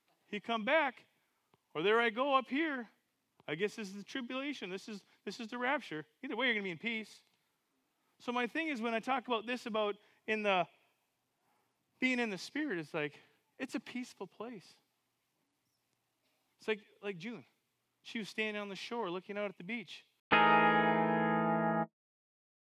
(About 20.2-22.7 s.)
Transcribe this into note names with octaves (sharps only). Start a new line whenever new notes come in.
E3 A3 D#4 G#4 A#4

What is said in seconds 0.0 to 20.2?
He come back. Or there I go up here. I guess this is the tribulation. This is this is the rapture. Either way, you're going to be in peace. So my thing is when I talk about this about in the being in the spirit, it's like it's a peaceful place. It's like, like June. She was standing on the shore looking out at the beach.